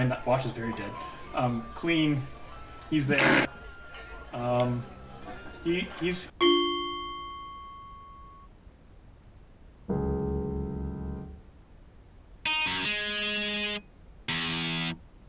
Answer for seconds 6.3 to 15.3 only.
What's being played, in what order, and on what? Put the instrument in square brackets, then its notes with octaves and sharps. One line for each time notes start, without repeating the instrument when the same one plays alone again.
[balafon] D4 F4 [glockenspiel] C#6 C7 G7
[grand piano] D1 C#2 G#4
[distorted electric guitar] D#4
F#2
G#3
E2